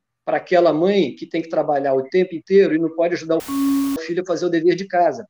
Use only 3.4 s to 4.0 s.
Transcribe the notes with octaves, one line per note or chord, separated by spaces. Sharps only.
C#4